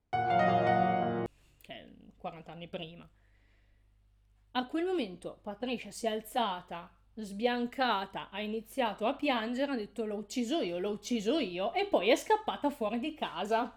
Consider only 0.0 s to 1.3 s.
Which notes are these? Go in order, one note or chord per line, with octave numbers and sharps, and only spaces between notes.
A#2 F#5
F#3 F5
D#5
A#2 F5
F#3 F#5
A#2
A#2